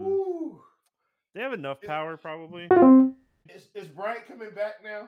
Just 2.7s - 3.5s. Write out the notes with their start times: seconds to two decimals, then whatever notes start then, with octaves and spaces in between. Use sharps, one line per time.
2.71 F#4
2.77 F4
2.82 C4